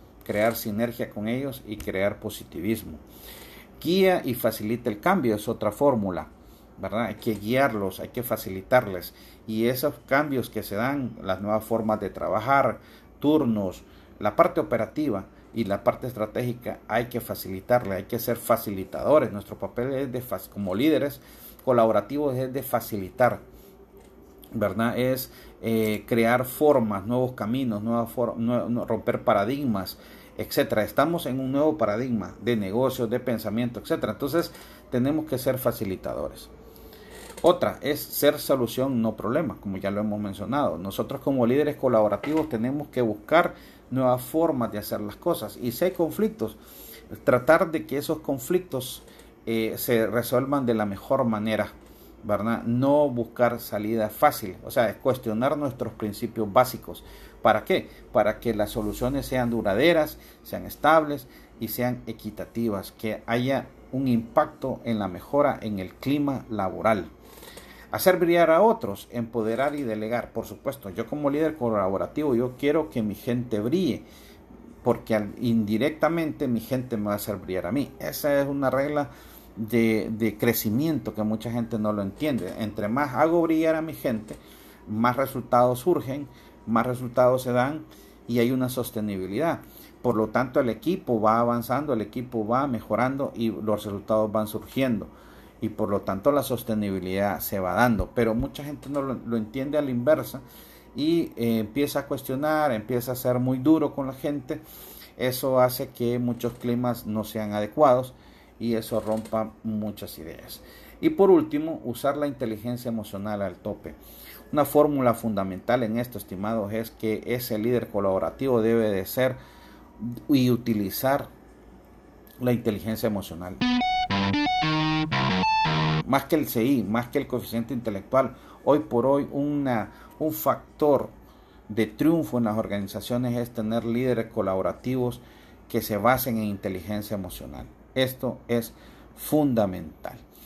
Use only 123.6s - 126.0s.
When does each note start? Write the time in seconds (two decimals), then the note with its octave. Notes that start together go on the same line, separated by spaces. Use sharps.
123.62 B3
123.81 F#5
124.10 G2
124.34 D4
124.46 F#5
124.62 D#3
125.12 C2
125.30 F#2
125.43 A5
125.65 D#2